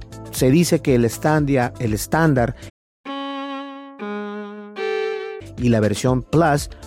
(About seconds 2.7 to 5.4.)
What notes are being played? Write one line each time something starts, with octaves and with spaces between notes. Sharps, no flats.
C#4
G#3
G4 A4